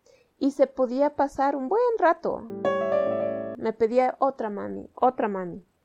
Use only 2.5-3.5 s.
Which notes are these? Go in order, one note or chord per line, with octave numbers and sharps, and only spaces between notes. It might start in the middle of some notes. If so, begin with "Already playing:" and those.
Already playing: A2 G3
G3 C#5
E5
D5
A2 E5
D5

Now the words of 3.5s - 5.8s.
Me pedía otra mami, otra mami.